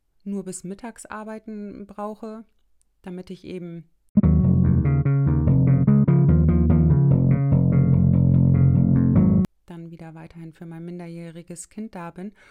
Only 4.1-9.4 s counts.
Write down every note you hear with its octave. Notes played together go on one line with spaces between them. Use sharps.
G#3
D#2 F#3
F1
D#2
C#3
C#3
D#2
F1
C#3
C#3 G#3
C#3 F3
D#2 F3
D#2 F3
D#2 F3
C#3
F1
C#3
F1
C#3
F1
F1
F1
C#3
F1
F2
G#1 F#3